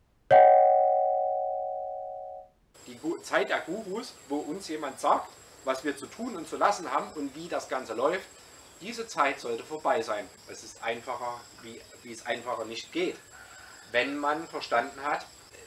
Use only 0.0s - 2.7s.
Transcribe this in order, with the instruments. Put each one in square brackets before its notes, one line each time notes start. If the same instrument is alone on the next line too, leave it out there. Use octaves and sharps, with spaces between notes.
[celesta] C#5 D#5 F#5 G5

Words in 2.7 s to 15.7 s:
Die Zeit der Gurus, wo uns jemand sagt, was wir zu tun und zu lassen haben und wie das Ganze läuft, diese Zeit sollte vorbei sein. Es ist einfacher, wie, wie es einfacher nicht geht. Wenn man verstanden hat,